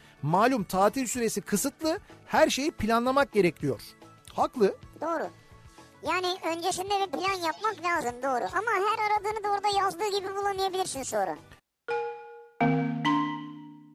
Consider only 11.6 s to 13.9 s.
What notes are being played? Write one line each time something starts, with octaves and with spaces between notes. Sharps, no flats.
A#4 G#5
D#3 A#3 C4
D4 A#5 C6